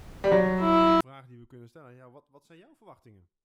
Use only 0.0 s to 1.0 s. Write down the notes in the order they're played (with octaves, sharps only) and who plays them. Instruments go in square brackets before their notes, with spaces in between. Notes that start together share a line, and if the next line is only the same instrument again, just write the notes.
[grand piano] G3
F#3
[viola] E4